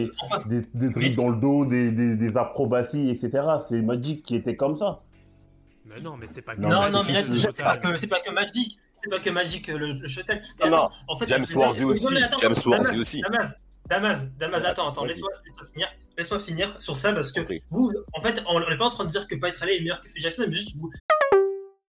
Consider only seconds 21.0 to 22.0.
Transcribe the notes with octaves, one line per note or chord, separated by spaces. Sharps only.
D#5
C#5
G4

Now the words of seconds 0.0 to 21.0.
des, Enfin, des, des trucs dans le dos, des, des, des acrobaties, etc. C'est Magic qui était comme ça. Mais non, mais c'est pas Non, Non, mais non, mais là, c'est- c'est pas que, c'est pas que Magic. C'est pas que Magic euh, le, le Showtime. Non, attends, en fait, James Worthy aussi. James Worthy aussi. Damas, Damas, Damas, attends, attends, laisse-moi laisse-moi finir. Laisse-moi finir sur ça parce que vous, en fait, on n'est pas en train de dire que Pat Riley est meilleur que Phil Jackson, mais juste vous.